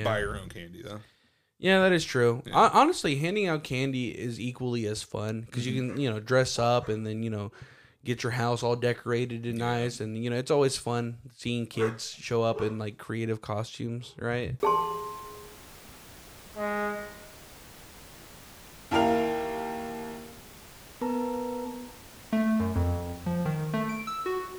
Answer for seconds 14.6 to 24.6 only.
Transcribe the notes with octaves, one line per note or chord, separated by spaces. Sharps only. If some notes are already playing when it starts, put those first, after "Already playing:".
G#4 A5 C6
G#3
D#2 E4 G4 A#4 F5 F7
B3 A#4 B4 A5 A#5
A3
F#2
F2
F3
D#3
A3
D7
E6
F#4